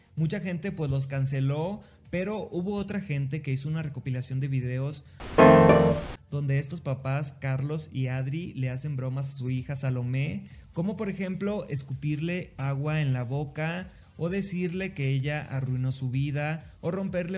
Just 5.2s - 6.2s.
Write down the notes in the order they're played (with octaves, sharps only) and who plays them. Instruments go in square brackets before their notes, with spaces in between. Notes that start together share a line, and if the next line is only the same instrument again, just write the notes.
[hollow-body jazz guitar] F2 D#3 A3 C4
D5